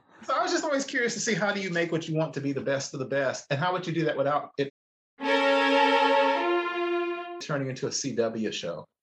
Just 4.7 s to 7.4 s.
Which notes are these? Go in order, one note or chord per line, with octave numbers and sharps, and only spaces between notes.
C#4 A4 A#4
F4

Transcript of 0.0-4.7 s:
So I was just always curious to see how do you make what you want to be the best of the best, and how would you do that without it